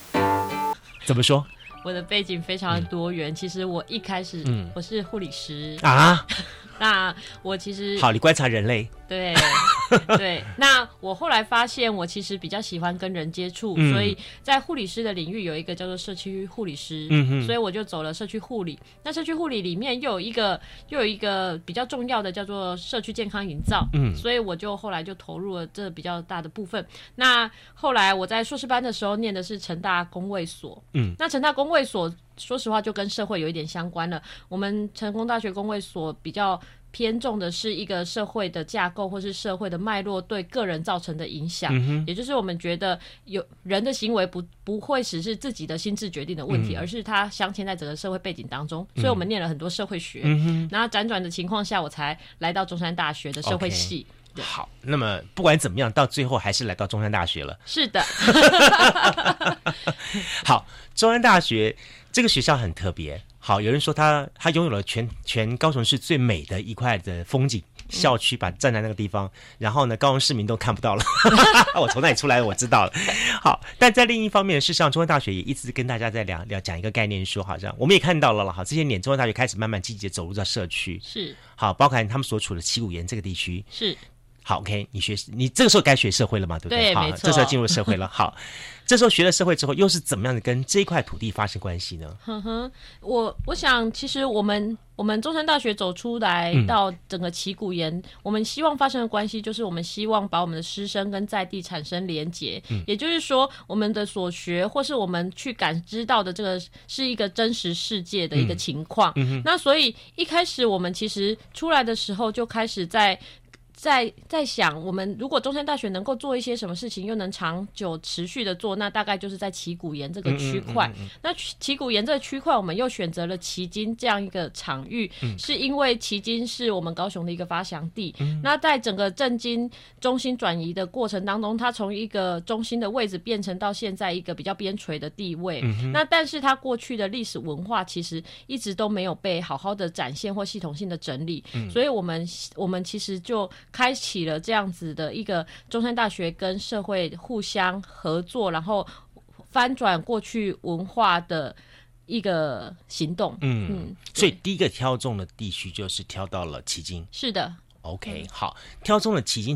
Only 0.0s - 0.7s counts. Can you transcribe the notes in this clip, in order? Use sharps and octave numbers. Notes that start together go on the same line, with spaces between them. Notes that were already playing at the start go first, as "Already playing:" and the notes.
G2 G3 D4 A4 D5
G3 D4 A4 D5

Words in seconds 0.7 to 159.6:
怎么说？我的背景非常的多元，嗯、其实我一开始，嗯，我是护理师啊。那我其实好，你观察人类，对对。那我后来发现，我其实比较喜欢跟人接触，嗯、所以在护理师的领域有一个叫做社区护理师，嗯哼，所以我就走了社区护理。那社区护理里面又有一个又有一个比较重要的叫做社区健康营造，嗯，所以我就后来就投入了这比较大的部分。那后来我在硕士班的时候念的是成大公卫所，嗯，那成大公卫所。说实话，就跟社会有一点相关了。我们成功大学工会所比较偏重的是一个社会的架构，或是社会的脉络对个人造成的影响。嗯、也就是我们觉得有人的行为不不会只是自己的心智决定的问题，嗯、而是他镶嵌在整个社会背景当中。所以我们念了很多社会学。嗯、然后辗转的情况下，我才来到中山大学的社会系。Okay. 好，那么不管怎么样，到最后还是来到中山大学了。是的。好，中山大学。这个学校很特别，好，有人说他他拥有了全全高雄市最美的一块的风景校区，把站在那个地方，然后呢，高雄市民都看不到了。我从那里出来，我知道了。好，但在另一方面，事实上，中央大学也一直跟大家在聊聊讲一个概念，说好像我们也看到了了。好，这些年中央大学开始慢慢积极走入到社区，是好，包含他们所处的旗鼓岩这个地区，是。好，OK，你学你这个时候该学社会了嘛，对不对？对，好，没错。这时候进入社会了。好，这时候学了社会之后，又是怎么样的跟这一块土地发生关系呢？哼哼，我我想，其实我们我们中山大学走出来到整个旗鼓岩，嗯、我们希望发生的关系，就是我们希望把我们的师生跟在地产生连结。嗯、也就是说，我们的所学或是我们去感知到的这个是一个真实世界的一个情况。嗯嗯、那所以一开始我们其实出来的时候就开始在。在在想，我们如果中山大学能够做一些什么事情，又能长久持续的做，那大概就是在旗鼓岩这个区块。嗯嗯嗯嗯、那旗鼓岩这个区块，我们又选择了旗津这样一个场域，嗯、是因为旗津是我们高雄的一个发祥地。嗯、那在整个政经中心转移的过程当中，它从一个中心的位置变成到现在一个比较边陲的地位。嗯、那但是它过去的历史文化其实一直都没有被好好的展现或系统性的整理，嗯、所以我们我们其实就。开启了这样子的一个中山大学跟社会互相合作，然后翻转过去文化的一个行动。嗯嗯，所以第一个挑中的地区就是挑到了旗津。是的，OK，好，挑中了旗津。